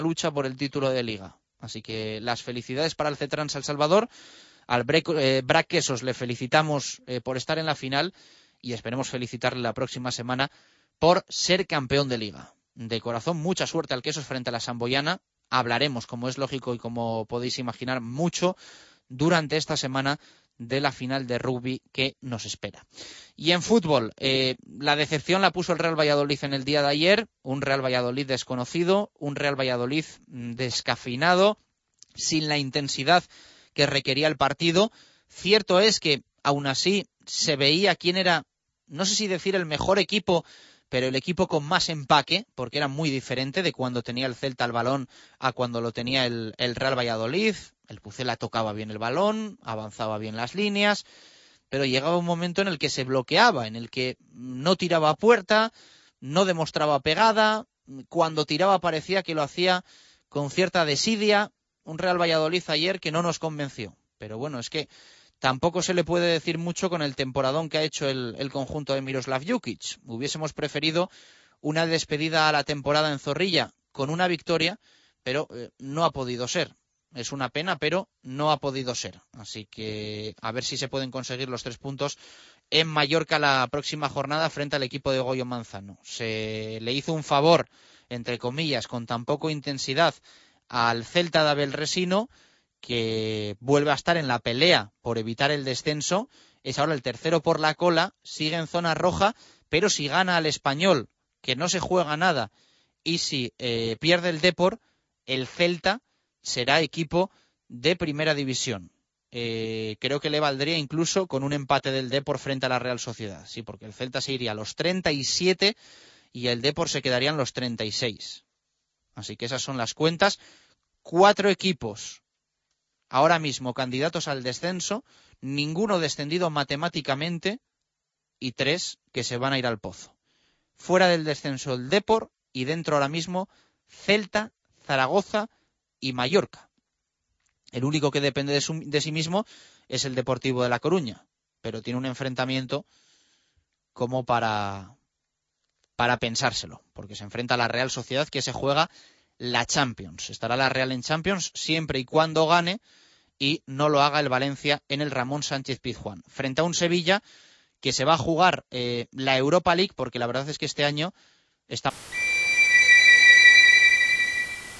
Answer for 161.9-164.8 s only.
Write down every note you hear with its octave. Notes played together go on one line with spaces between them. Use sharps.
B6 D7